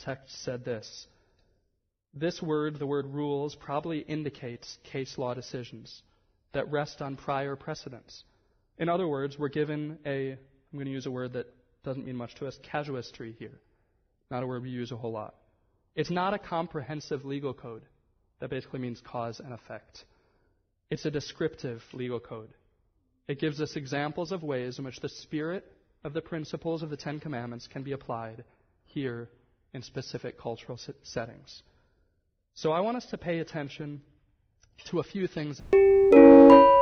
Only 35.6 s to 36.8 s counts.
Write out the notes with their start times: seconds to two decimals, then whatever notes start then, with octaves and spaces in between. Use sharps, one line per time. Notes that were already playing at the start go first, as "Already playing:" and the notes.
35.73 G4
36.12 C#4 E4 A#4
36.50 C#5 B5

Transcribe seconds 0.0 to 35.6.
text, said this This word, the word rules, probably indicates case law decisions that rest on prior precedents. In other words, we're given a, I'm going to use a word that doesn't mean much to us, casuistry here. Not a word we use a whole lot. It's not a comprehensive legal code that basically means cause and effect. It's a descriptive legal code. It gives us examples of ways in which the spirit of the principles of the Ten Commandments can be applied here in specific cultural settings. So I want us to pay attention to a few things